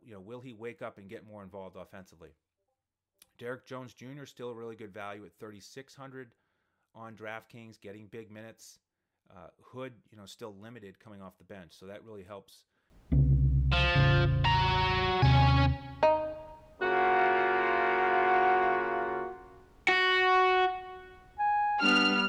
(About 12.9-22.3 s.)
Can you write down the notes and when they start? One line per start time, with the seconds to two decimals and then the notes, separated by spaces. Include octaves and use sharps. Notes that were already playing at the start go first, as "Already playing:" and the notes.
13.12 C2 C#3 B3
13.73 F3
13.95 E1 A1 C#3
14.45 F#4 A#5
15.22 D#2 C3 C#4 G#5
16.03 D#4
16.81 C#3 A#3 F4 F#4
19.88 F#4
21.39 G#5
21.82 G3 B3 D4 F6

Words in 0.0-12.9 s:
you know, will he wake up and get more involved offensively? Derrick Jones Jr. still a really good value at 3,600 on DraftKings, getting big minutes. Uh, Hood, you know, still limited coming off the bench, so that really helps